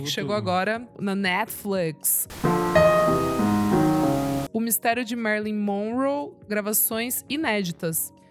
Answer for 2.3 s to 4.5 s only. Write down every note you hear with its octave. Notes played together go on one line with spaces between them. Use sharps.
D3 F3
E2 D#5
C3 E3
G#2
D#3 F#3
C#3